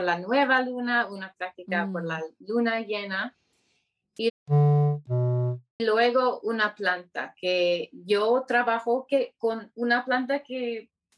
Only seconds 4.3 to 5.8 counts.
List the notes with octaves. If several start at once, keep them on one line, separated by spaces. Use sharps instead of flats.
D3
B2